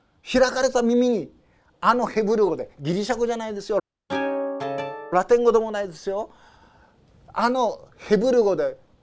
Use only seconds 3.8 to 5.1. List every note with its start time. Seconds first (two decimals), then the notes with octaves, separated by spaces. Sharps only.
4.10 C#4 D#4 G4 C#5 G#5
4.60 C#3 A4 D#5 A5
4.78 D5 A5